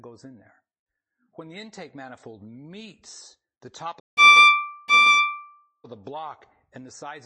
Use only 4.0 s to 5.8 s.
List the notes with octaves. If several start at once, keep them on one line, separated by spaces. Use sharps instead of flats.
D6
D6